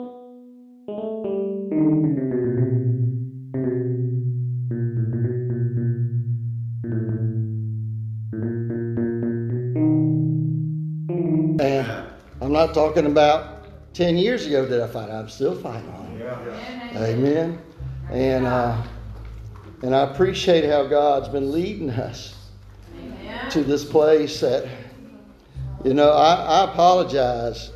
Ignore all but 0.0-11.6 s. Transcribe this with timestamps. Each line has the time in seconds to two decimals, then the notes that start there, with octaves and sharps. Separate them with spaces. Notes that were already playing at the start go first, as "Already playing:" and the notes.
Already playing: B3
0.88 G#3
0.98 A3
1.24 G3
1.72 D#3
1.78 D3
2.04 C#3
2.17 C3
2.31 B2
2.44 A#2
2.58 C3
3.54 C3
3.64 B2
4.71 A#2
4.97 A2
5.13 A#2
5.24 B2
5.50 A#2
5.77 A#2
6.84 A#2
6.92 A2
7.09 A2
8.33 A2
8.43 A#2
8.70 A#2
8.97 A#2
9.23 A#2
9.50 B2
9.76 D#3
11.09 F3
11.17 E3
11.26 D#3
11.34 E3